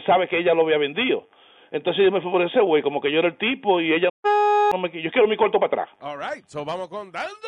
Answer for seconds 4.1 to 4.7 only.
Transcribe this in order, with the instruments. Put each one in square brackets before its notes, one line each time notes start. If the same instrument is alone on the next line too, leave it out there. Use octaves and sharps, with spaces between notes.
[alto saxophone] G#4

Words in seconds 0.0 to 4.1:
sabe que ella lo había vendido. Entonces yo me fui por ese güey, como que yo era el tipo y ella